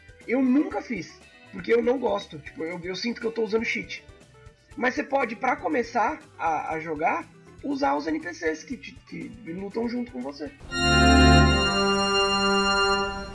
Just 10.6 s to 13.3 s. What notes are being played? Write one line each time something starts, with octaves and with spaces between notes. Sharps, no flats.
D2 C4 F4 F6 A#6
G3 F6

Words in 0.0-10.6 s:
Eu nunca fiz, porque eu não gosto. Tipo, eu, eu sinto que eu tô usando cheat. Mas você pode, para começar a, a, jogar, usar os NPCs que, que lutam junto com você.